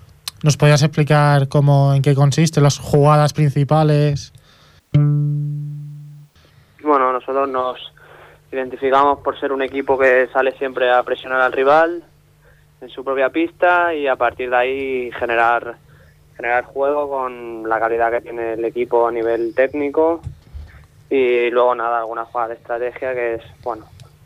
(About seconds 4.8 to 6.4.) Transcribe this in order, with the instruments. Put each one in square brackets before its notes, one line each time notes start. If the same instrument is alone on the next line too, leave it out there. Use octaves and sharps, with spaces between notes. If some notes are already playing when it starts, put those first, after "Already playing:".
[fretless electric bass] D3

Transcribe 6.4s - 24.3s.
Bueno, nosotros nos identificamos por ser un equipo que sale siempre a presionar al rival en su propia pista y a partir de ahí generar generar juego con la calidad que tiene el equipo a nivel técnico y luego nada, alguna jugada de estrategia que es, bueno,